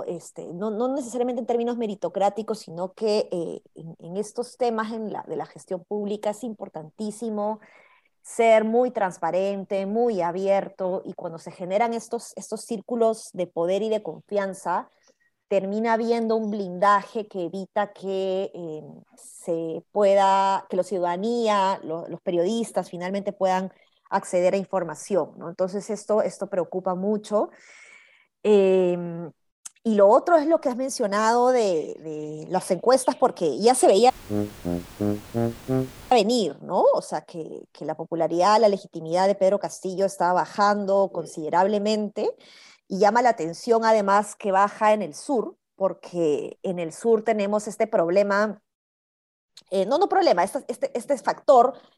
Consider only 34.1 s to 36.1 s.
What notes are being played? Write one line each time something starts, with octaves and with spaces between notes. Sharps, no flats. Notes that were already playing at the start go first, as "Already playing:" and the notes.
G#2
F2
G#2
A#2
C3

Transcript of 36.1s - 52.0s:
venir, ¿no? O sea, que, que, la popularidad, la legitimidad de Pedro Castillo está bajando considerablemente y llama la atención además que baja en el sur, porque en el sur tenemos este problema, eh, no, no problema, este, este, este factor